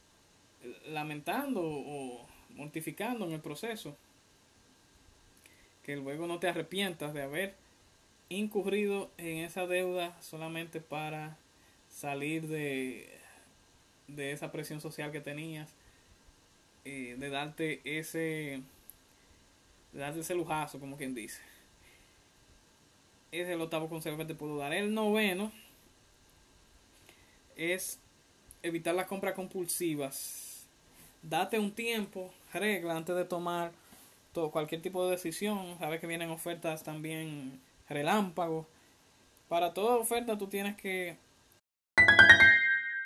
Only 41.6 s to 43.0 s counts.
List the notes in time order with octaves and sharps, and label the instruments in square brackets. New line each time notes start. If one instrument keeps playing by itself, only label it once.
[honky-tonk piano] B6
G#6
G6
A#6
C7